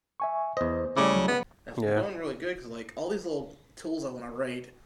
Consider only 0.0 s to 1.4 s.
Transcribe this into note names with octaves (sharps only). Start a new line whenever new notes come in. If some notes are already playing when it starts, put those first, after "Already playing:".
E5 G#5 C#6
E2 C5 D#5
C#3 G3 A3 E4 D6
D2 F#3
B3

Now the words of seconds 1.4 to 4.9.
It's Yeah. going really good because like all these little tools I want to write,